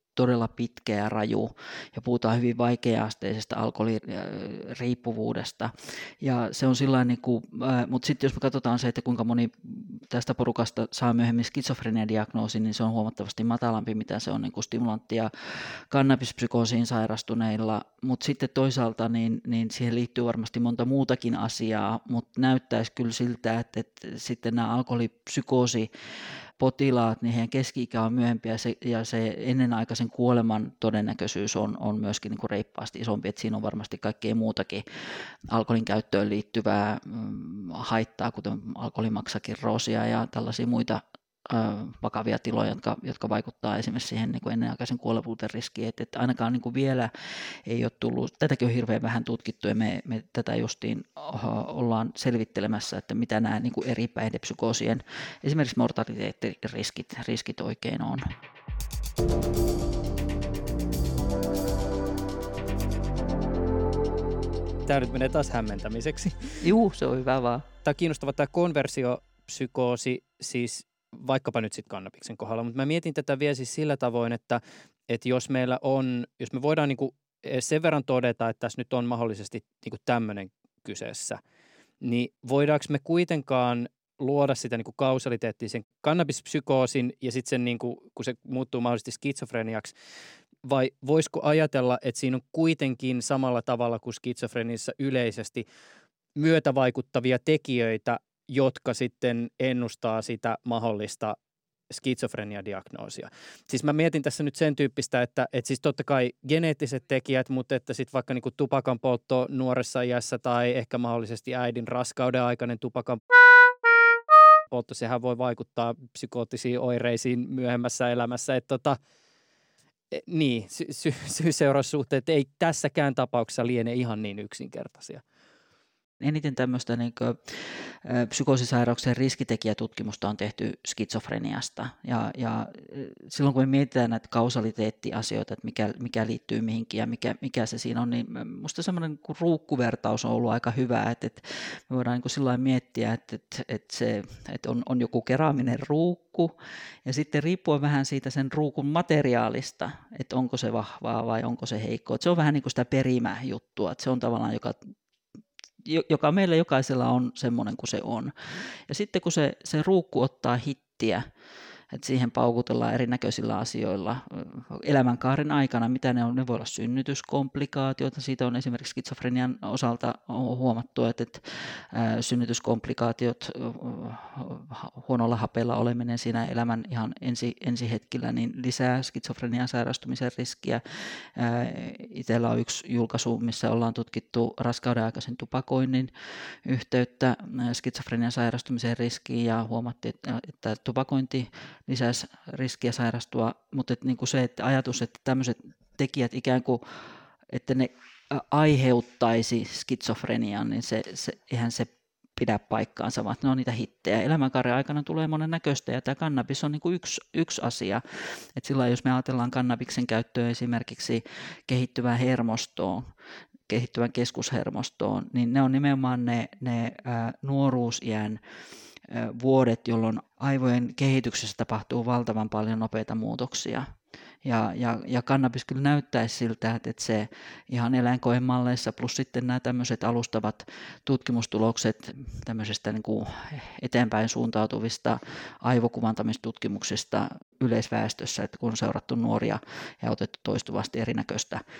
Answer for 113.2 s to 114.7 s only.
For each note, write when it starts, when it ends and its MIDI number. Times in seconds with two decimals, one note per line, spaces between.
113.32 113.65 71
113.84 114.12 70
114.31 114.55 75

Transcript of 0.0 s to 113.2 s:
todella pitkä ja raju ja puhutaan hyvin vaikeasteisesta alkoholiriippuvuudesta. Ja se on sillä niin kuin, mutta sitten jos me katsotaan se, että kuinka moni tästä porukasta saa myöhemmin skitsofrenia-diagnoosin, niin se on huomattavasti matalampi, mitä se on niin kuin stimulantti- ja kannabispsykoosiin sairastuneilla. Mutta sitten toisaalta niin, niin siihen liittyy varmasti monta muutakin asiaa, mutta näyttäisi kyllä siltä, että, että sitten nämä alkoholipsykoosi potilaat, niin heidän keski-ikä on myöhempi ja se, ja se ennenaikaisen kuoleman todennäköisyys on, on myöskin niin kuin reippaasti isompi, että siinä on varmasti kaikkea muutakin. Alkoholin käyttöön liittyvää mm, haittaa, kuten alkoholimaksakin rosia ja tällaisia muita vakavia tiloja, jotka, jotka vaikuttaa esimerkiksi siihen niin kuin ennenaikaisen kuolevuuden riskiin, että, että ainakaan niin kuin vielä ei ole tullut, tätäkin on hirveän vähän tutkittu ja me, me tätä justiin ollaan selvittelemässä, että mitä nämä niin kuin eri päihdepsykoosien esimerkiksi mortaliteettiriskit riskit oikein on. Tämä nyt menee taas hämmentämiseksi. Juu, se on hyvä vaan. Tämä on kiinnostava tämä konversiopsykoosi, siis vaikkapa nyt sitten kannabiksen kohdalla, mutta mä mietin tätä vielä siis sillä tavoin, että, että jos meillä on, jos me voidaan niin kuin sen verran todeta, että tässä nyt on mahdollisesti niin tämmöinen kyseessä, niin voidaanko me kuitenkaan luoda sitä niin kuin kausaliteettia sen kannabispsykoosin ja sitten sen, niin kuin, kun se muuttuu mahdollisesti skitsofreniaksi, vai voisiko ajatella, että siinä on kuitenkin samalla tavalla kuin skitsofrenissa yleisesti myötävaikuttavia tekijöitä, jotka sitten ennustaa sitä mahdollista skitsofreniadiagnoosia. Siis mä mietin tässä nyt sen tyyppistä, että, että siis totta kai geneettiset tekijät, mutta että sitten vaikka niin tupakan poltto nuoressa iässä tai ehkä mahdollisesti äidin raskauden aikainen tupakan